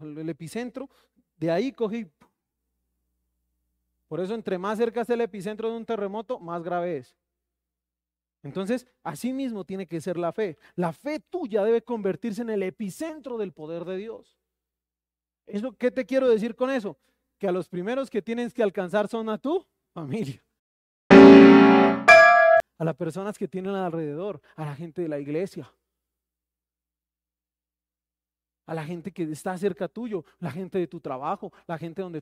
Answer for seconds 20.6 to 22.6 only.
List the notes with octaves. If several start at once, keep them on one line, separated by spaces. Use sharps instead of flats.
C3 F#3 G3 A3 B3 C#4
E5 F5 D6 G#6 D7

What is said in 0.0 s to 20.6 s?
el, epicentro de ahí cogí. Por eso, entre más cerca esté el epicentro de un terremoto, más grave es. Entonces, así mismo tiene que ser la fe. La fe tuya debe convertirse en el epicentro del poder de Dios. ¿Eso, ¿Qué te quiero decir con eso? Que a los primeros que tienes que alcanzar son a tu familia,